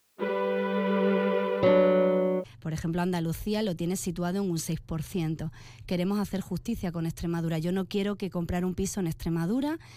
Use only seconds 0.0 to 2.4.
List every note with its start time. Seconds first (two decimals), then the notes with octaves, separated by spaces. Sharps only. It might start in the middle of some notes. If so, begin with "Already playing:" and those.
0.20 G3 A4 B4
1.63 F#3 D4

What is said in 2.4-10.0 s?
por ejemplo Andalucía, lo tiene situado en un 6%. Queremos hacer justicia con Extremadura. Yo no quiero que comprar un piso en Extremadura